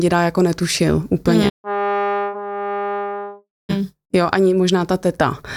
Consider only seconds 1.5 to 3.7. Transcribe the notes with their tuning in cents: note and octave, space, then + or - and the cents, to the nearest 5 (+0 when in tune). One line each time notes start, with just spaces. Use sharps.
G#3 -45
G#3 -45